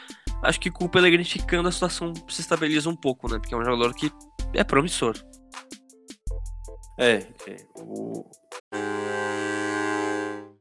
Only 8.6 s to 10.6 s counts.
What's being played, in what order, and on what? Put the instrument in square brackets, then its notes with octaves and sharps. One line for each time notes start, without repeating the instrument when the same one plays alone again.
[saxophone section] G#2 G4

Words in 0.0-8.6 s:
Acho que com o Pellegrini ficando, a situação se estabiliza um pouco, né? Porque é um jogador que é promissor. É, é o,